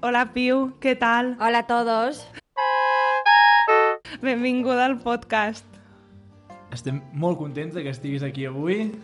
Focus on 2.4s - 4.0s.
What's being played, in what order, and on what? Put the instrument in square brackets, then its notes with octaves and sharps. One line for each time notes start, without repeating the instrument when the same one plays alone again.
[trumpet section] C5 G#5 [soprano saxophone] B5
[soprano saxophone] G#5 [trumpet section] A#5
[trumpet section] F#4 D#5 [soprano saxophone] A4